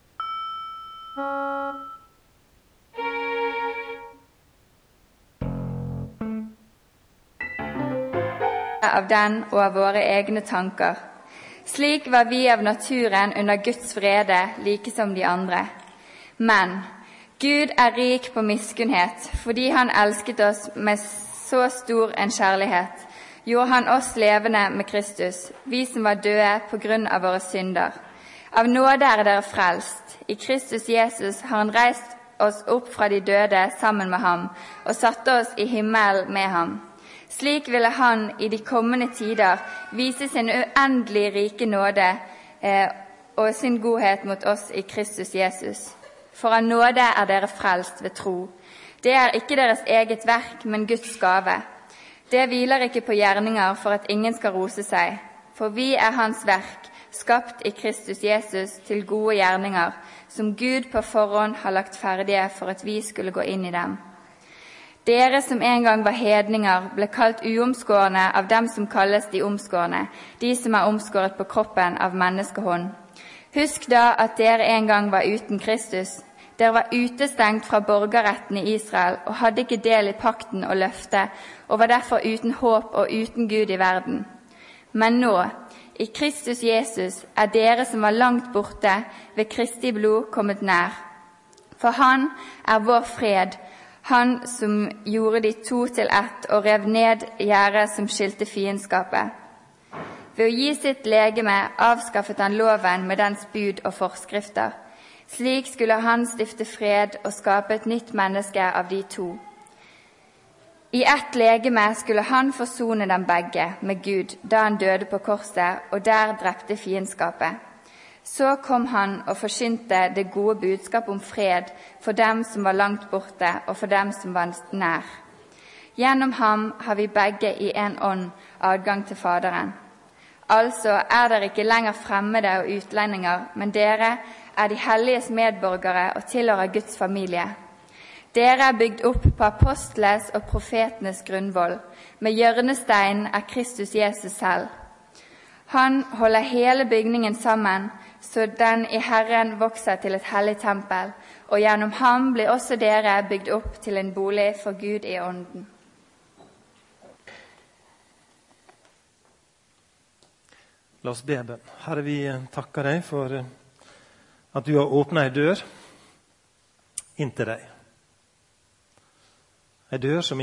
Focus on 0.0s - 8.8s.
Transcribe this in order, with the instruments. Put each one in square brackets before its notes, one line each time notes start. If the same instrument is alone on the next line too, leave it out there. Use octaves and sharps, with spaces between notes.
[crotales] E6
[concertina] C#4
[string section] C#4 A#4
[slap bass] F1
A3
[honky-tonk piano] B6 E7
D2
C3 D4
C4
A1 F4 C5
G#4 A#4 F#5 G5 A5